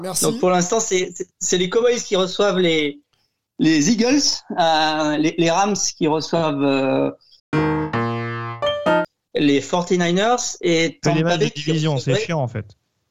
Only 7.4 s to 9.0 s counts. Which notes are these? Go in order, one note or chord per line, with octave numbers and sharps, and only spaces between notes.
E1 D#3
A#2
D5 G7
F3 D#4 A5 F6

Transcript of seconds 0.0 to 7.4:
Merci. Donc pour l'instant, c'est c'est- c'est les Cowboys qui reçoivent les les Eagles, euh, les, les Rams qui reçoivent euh,